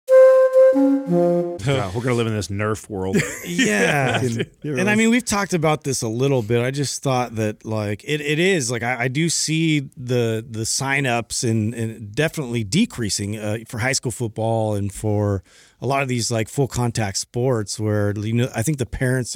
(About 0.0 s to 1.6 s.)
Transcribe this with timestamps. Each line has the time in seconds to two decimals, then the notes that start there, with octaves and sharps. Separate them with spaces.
0.09 C5
0.54 C5
0.74 C#4
1.07 F3